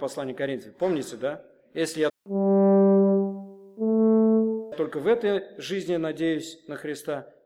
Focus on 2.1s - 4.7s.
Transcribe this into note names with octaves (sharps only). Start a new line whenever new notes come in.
G3
A3